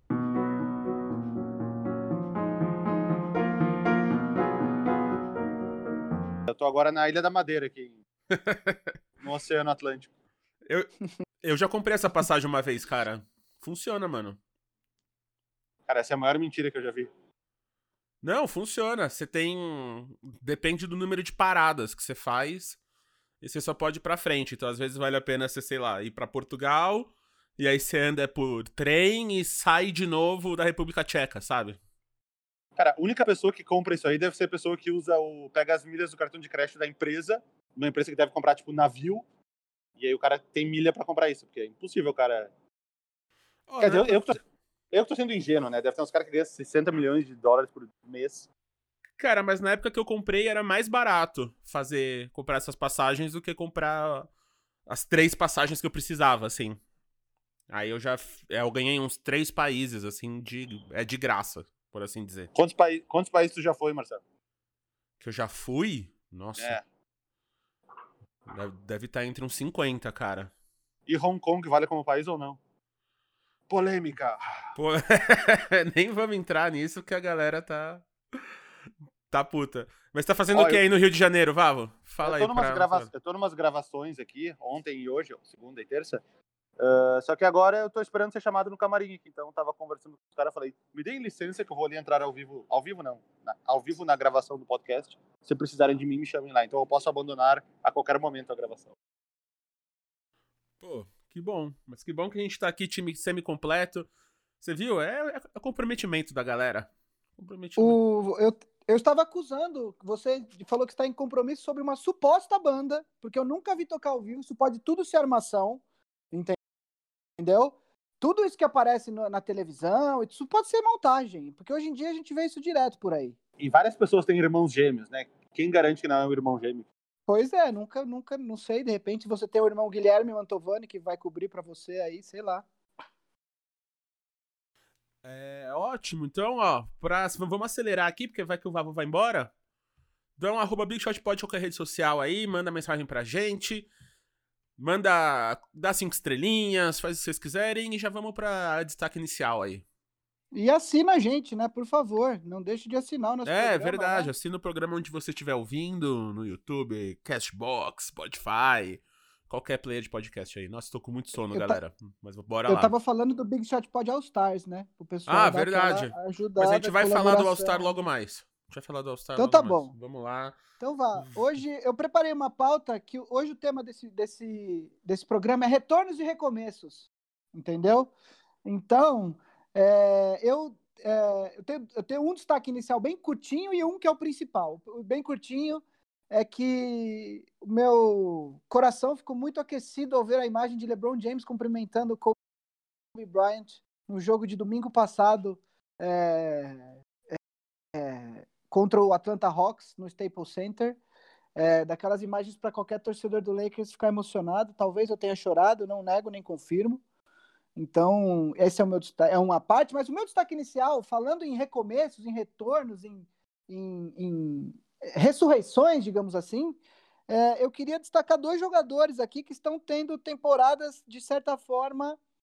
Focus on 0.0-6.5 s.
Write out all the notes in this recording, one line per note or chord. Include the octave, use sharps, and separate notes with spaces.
B2
F#3 B3 F#4
B2
F#3 B3 F#4
A#2
F#3 C#4
A#2
F#3 C#4
F3
G#3 D#4
F3
G#3 D#4
F3
A#3 F4 A#4
F3
A#3 F4 A#4
B2
F#3 B3 F4 G#4
B2
F#3 B3 F4 G#4
F#3
A#3 D#4 A#4
F#3
A#3 D#4 A#4
F2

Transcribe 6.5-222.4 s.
Eu tô agora na Ilha da Madeira, aqui. no Oceano Atlântico. eu já comprei essa passagem uma vez, cara. Funciona, mano. Cara, essa é a maior mentira que eu já vi. Não, funciona. Você tem. Depende do número de paradas que você faz. E você só pode ir pra frente. Então, às vezes, vale a pena você, sei lá, ir pra Portugal. E aí você anda por trem e sai de novo da República Tcheca, sabe? Cara, a única pessoa que compra isso aí deve ser a pessoa que usa o. pega as milhas do cartão de crédito da empresa, uma empresa que deve comprar, tipo, navio. E aí o cara tem milha pra comprar isso, porque é impossível, o cara. Ó, Quer dizer, eu, eu, que tô, eu que tô sendo ingênuo, né? Deve ter uns caras que ganham 60 milhões de dólares por mês. Cara, mas na época que eu comprei era mais barato fazer comprar essas passagens do que comprar as três passagens que eu precisava, assim. Aí eu já é, eu ganhei uns três países, assim, de é de graça, por assim dizer. Quantos, paí quantos países tu já foi, Marcelo? Que eu já fui? Nossa, É. deve- deve estar entre uns 50, cara. E Hong Kong vale como país ou não? Polêmica. Pô, nem vamos entrar nisso que a galera tá tá puta. Mas tá fazendo Ó, o que eu- aí no Rio de Janeiro, Vavo? Fala eu, tô aí numas pra... grava- eu tô numas gravações aqui, ontem e hoje, segunda e terça. Ah, só que agora eu tô esperando ser chamado no camarim aqui. Então eu tava conversando com os caras, falei, me deem licença que eu vou ali entrar ao vivo. Ao vivo não, na- ao vivo na gravação do podcast. Se precisarem de mim, me chamem lá. Então eu posso abandonar a qualquer momento a gravação. Pô, que bom. Mas que bom que a gente tá aqui, time semi-completo. Você viu? É, é comprometimento da galera. Comprometimento. O, eu, eu estava acusando, você falou que está em compromisso sobre uma suposta banda, porque eu nunca vi tocar ao vivo, isso pode tudo ser armação, entendeu? tudo isso que aparece no, na televisão, isso pode ser montagem, porque hoje em dia a gente vê isso direto por aí. E várias pessoas têm irmãos gêmeos, né? Quem garante que não é um irmão gêmeo? Pois é, nunca, nunca, não sei, de repente você tem o irmão Guilherme Mantovani que vai cobrir para você aí, sei lá. É ótimo, então, ó, pra, vamos acelerar aqui, porque vai que o Vavo vai embora. Então, arroba BigShotPod qualquer rede social aí, manda mensagem pra gente. Manda, dá cinco estrelinhas, faz o que vocês quiserem e já vamos pra destaque inicial aí. E assina a gente, né? Por favor, não deixe de assinar o nosso É, programa, verdade, né? assina o programa onde você estiver ouvindo, no YouTube, Castbox, Spotify, qualquer player de podcast aí. Nossa, tô com muito sono, Eu galera. Mas bora Eu lá. tava falando do Big Shot Pod All Stars, né? O pessoal Ah, verdade. Mas a gente vai falar do All. Star logo mais. A gente vai falar do All Star Então tá mais. bom. Vamos lá. Então vá. Hoje eu preparei uma pauta que hoje o tema desse, desse, desse programa é retornos e recomeços. Entendeu? Então, é, eu, é, eu, tenho, eu tenho um destaque inicial bem curtinho e um que é o principal. Bem curtinho é que o meu coração ficou muito aquecido ao ver a imagem de LeBron James cumprimentando Kobe Bryant no jogo de domingo passado. é, é, contra o Atlanta Hawks no Staples Center. É, daquelas imagens para qualquer torcedor do Lakers ficar emocionado. Talvez eu tenha chorado, não nego nem confirmo. Então, esse é o meu destaque, é uma parte, mas o meu destaque inicial, falando em recomeços, em retornos, em, em, em ressurreições, digamos assim, é, eu queria destacar dois jogadores aqui que estão tendo temporadas, de certa forma,